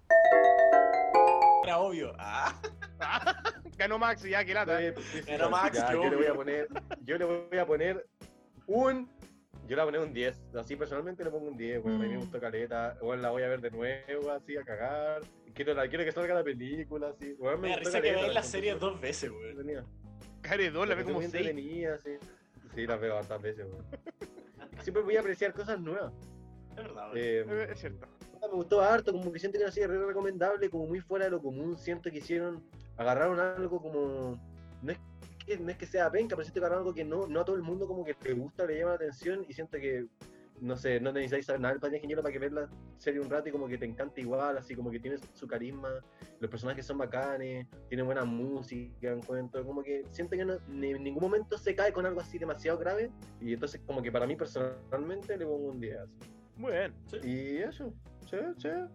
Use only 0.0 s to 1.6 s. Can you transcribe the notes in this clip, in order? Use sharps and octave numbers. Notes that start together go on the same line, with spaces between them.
E5
F5
D#4 G4 B4 E5
F5
E5
D4 F#4 A#4 C#5 F5
F#5
F#4 A4 C5 G#5
A5
G#5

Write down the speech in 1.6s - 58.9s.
Era obvio. Ah, Ganó Max, ya, que lata. Pero sí, Max, ya, yo le voy a poner, yo le voy a poner un, yo le voy a poner un 10, así personalmente le pongo un 10, weón, a mí me Mm. gustó caleta, weón, la voy a ver de nuevo, así, a cagar, quiero, la, quiero que salga la película, así, weón, me da gustó risa que veis la serie dos veces, weón. entretenida. Care 2, la ve como Muy 6. entretenida, sí, sí, la veo hartas veces, weón. Siempre voy a apreciar cosas nuevas. Es verdad. Eh, Es cierto. me gustó harto, como que siento que era así re recomendable, como muy fuera de lo común, siento que hicieron, agarraron algo como, no es que, no es que sea penca, pero siento que algo que no, no a todo el mundo como que le gusta, le llama la atención, y siento que, no sé, no necesitáis saber nada del Padre Ingeniero para que ver la serie un rato y como que te encanta igual, así como que tiene su carisma, los personajes son bacanes, tienen buena música, encuentro, como que siento que no, ni- en ningún momento se cae con algo así demasiado grave, y entonces como que para mí personalmente le pongo un 10. así. Muy bien. Y eso, sí, sí.